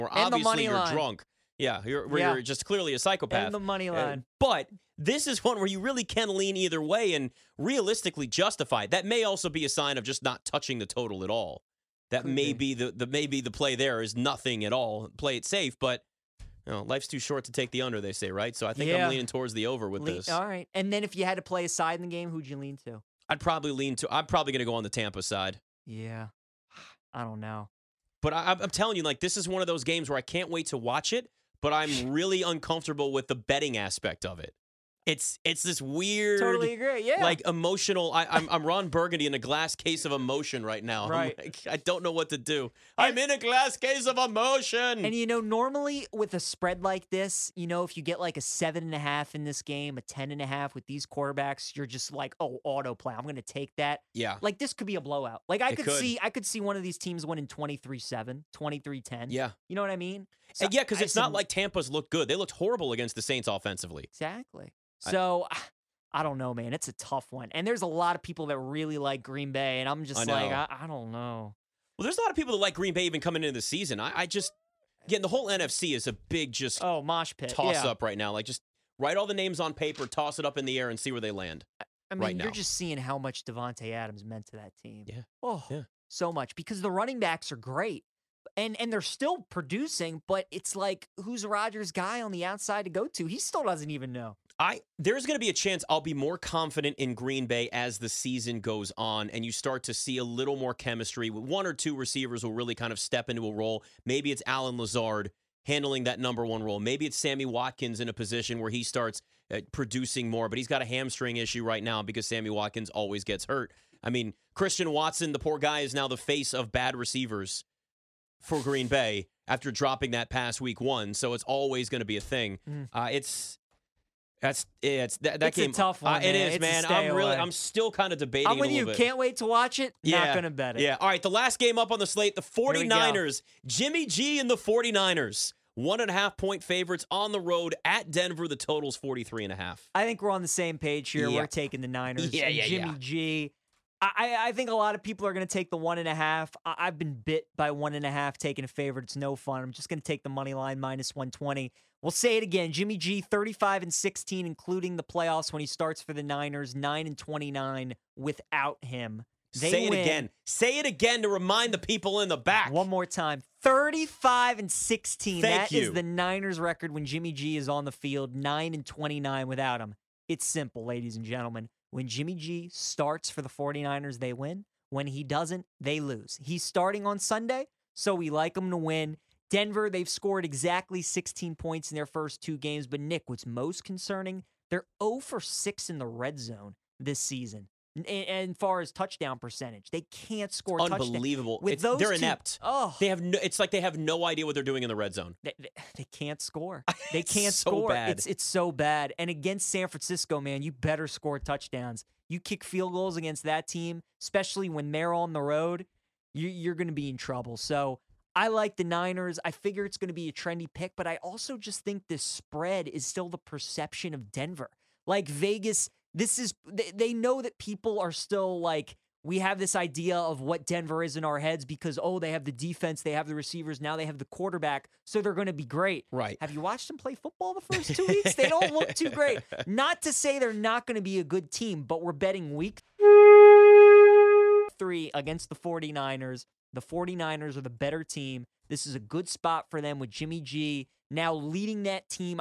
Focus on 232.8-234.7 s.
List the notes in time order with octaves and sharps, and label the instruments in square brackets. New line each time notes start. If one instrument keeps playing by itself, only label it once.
[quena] G#4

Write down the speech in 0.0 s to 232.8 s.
Where And obviously you're line. drunk. Yeah, you're where Yeah. you're just clearly a psychopath. And the money Uh, line. but this is one where you really can lean either way and realistically justify. it. That may also be a sign of just not touching the total at all. That Could may be. be the the maybe the play there is nothing at all. Play it safe, but you know, life's too short to take the under. They say, right? So I think Yeah. I'm leaning towards the over with Lean- this. All right. And then if you had to play a side in the game, who'd you lean to? I'd probably lean to. I'm probably going to go on the Tampa side. Yeah. I don't know. But I, I'm telling you, like this is one of those games where I can't wait to watch it. But I'm really uncomfortable with the betting aspect of it. It's it's this weird, Totally agree. Yeah. like emotional. I, I'm I'm Ron Burgundy in a glass case of emotion right now. Right. like, I don't know what to do. I'm in a glass case of emotion. And you know, normally with a spread like this, you know, if you get like a seven and a half in this game, a ten and a half with these quarterbacks, you're just like, oh, autoplay. I'm gonna take that. yeah, Like this could be a blowout. Like I could, could. see I could see one of these teams winning 23-7, 23-10. yeah, You know what I mean? So and yeah. Because it's not like Tampa's looked good. They looked horrible against the Saints offensively. Exactly. I- So I, don't know, man. It's a tough one. And there's a lot of people that really like Green Bay, and I'm just I like. I, I don't know. Well, there's a lot of people that like Green Bay even coming into the season. I, I just again the whole NFC is a big just Oh, mosh pit. toss yeah. up right now. Like just write all the names on paper, toss it up in the air, and see where they land. I mean, right you're just seeing how much Davante Adams meant to that team. Yeah. Oh, Yeah. so much because the running backs are great. And and they're still producing, but it's like who's Rodgers' guy on the outside to go to? He still doesn't even know. I there's going to be a chance I'll be more confident in Green Bay as the season goes on, and you start to see a little more chemistry. One or two receivers will really kind of step into a role. Maybe it's Allen Lazard handling that number one role. Maybe it's Sammy Watkins in a position where he starts uh, producing more, but he's got a hamstring issue right now because Sammy Watkins always gets hurt. I mean, Christian Watson, the poor guy, is now the face of bad receivers for Green Bay after dropping that pass week one. So it's always going to be a thing. Mm. Uh, it's that's it's that, that It's a game. tough one, Uh, it man. is, It's man. I'm really, away. I'm still kind of debating. I'm with it a you. bit. Can't wait to watch it. Yeah. Not gonna bet it. Yeah. All right. The last game up on the slate, the we go. 49ers. Jimmy G and the 49ers. One and a half point favorites on the road at Denver. The total's 43 and a half. I think we're on the same page here. Yeah. We're taking the Niners. Yeah, yeah, Jimmy yeah. G. I, I think a lot of people are going to take the one and a half. I, I've been bit by one and a half taking a favorite. It's no fun. I'm just going to take the money line minus 120. We'll say it again. Jimmy G, 35 and 16, including the playoffs when he starts for the Niners, 9 and 29 without him. They Say it win. again. Say it again to remind the people in the back. One more time. 35 and 16. Thank That is you. the Niners record when Jimmy G is on the field, 9 and 29 without him. It's simple, ladies and gentlemen. When Jimmy G starts for the 49ers, they win. When he doesn't, they lose. He's starting on Sunday, so we like him to win. Denver, they've scored exactly 16 points in their first two games. But Nick, what's most concerning, they're 0 for 6 in the red zone this season. And, far as touchdown percentage, they can't score touchdowns. Unbelievable. With It's- those they're two- inept. Oh, They have no, it's like they have no idea what they're doing in the red zone. they, they, they can't score. They can't so score. bad. It's it's so bad. And against San Francisco, man, you better score touchdowns. You kick field goals against that team, especially when they're on the road, you, you're going to be in trouble. So I like the Niners. I figure it's going to be a trendy pick, but I also just think this spread is still the perception of Denver. Like Vegas, this is they, they know that people are still like we have this idea of what Denver is in our heads because oh they have the defense, they have the receivers, now they have the quarterback, so they're going to be great. Right. Have you watched them play football the first two weeks? They don't look too great. Not to say they're not going to be a good team, but we're betting week